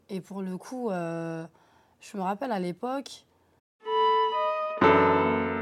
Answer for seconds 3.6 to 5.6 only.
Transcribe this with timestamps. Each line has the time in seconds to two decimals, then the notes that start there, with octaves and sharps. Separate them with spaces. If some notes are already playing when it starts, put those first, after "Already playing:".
3.84 A4 B5
4.35 D#5
4.81 F#2 E3 D4 A4
5.21 A#3